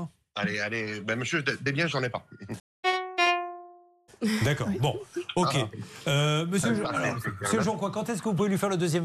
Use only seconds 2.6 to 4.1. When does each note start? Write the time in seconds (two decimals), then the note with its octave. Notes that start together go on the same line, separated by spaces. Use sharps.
2.84 F#4
3.18 F4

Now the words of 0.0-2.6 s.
hein. Allez, allez. Ben, monsieur, des biens, j'en ai pas.